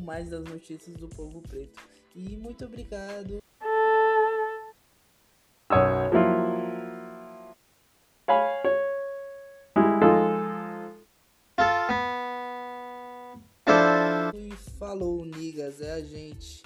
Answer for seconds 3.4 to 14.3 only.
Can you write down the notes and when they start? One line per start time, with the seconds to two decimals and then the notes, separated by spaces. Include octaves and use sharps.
3.65 A4
5.70 B1 F#2 C#5 D#6 E6
6.12 F3 F#3 A#3 E4 F4
8.28 C#5 F5 G#5 B5
8.64 C#5
9.76 G3 G#3 E4
10.01 F3 G#3 D#4 F4 A4
11.58 F4 A4
11.89 B3
13.67 F3 D4 E4 A4 C5 D5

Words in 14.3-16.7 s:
e falou, nigas, é a gente,